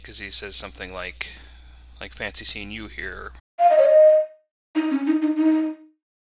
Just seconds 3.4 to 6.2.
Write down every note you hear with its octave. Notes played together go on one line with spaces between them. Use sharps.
F5
D#5
C#5
D#5
D#4
C#4
D#4
D#4
D#4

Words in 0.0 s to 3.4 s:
Cuz he says something like like fancy seeing you here.